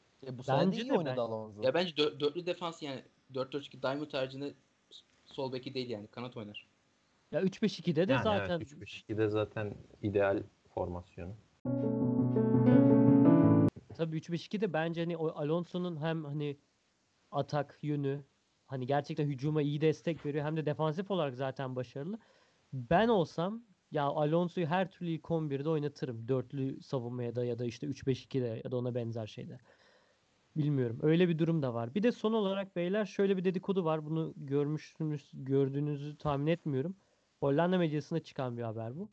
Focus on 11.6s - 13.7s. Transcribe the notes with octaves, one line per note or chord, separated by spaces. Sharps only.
B2 C#4
A3
B2
B2
A3
B2
B3
C#3 C#4
A3
C#3
E3 D4
A2